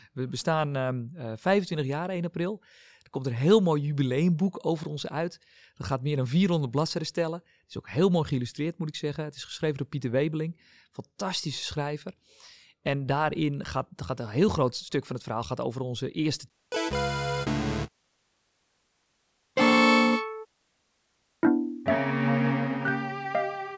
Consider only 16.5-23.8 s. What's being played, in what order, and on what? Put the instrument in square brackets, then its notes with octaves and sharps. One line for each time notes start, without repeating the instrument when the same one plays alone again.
[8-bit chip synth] E4 A4 B4
C#2 B4 F5
C#2 A2 D3
[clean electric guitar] A#3 D4 C5 [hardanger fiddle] A4 C#6
[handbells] B3 D4 E4
[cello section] C#3 A#3 C4 [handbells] E5 C#6
[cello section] G4 [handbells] F#6 G6
[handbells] D#5 F5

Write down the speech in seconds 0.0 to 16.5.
we bestaan ehm, eh, 25 jaar 1 april. Er komt een heel mooi jubileumboek over ons uit. Dat gaat meer dan 400 bladzijden stellen. Het is ook heel mooi geïllustreerd, moet ik zeggen. Het is geschreven door Pieter Webeling. Fantastische schrijver. En daarin gaat, gaat een heel groot stuk van het verhaal gaat over onze eerste